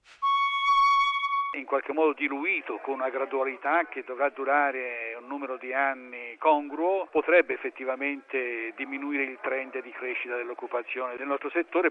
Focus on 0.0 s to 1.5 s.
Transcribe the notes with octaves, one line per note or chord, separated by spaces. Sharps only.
C#6